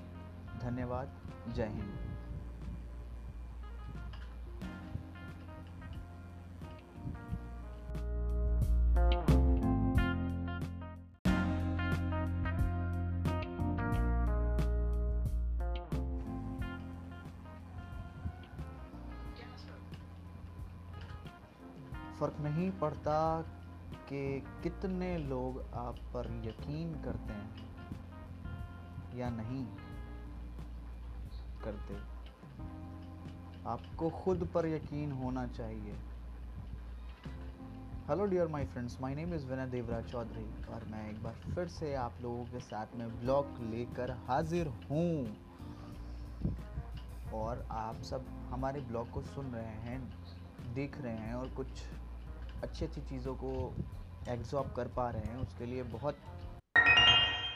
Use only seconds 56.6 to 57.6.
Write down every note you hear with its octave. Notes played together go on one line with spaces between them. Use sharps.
A#6
D#7
F7
G7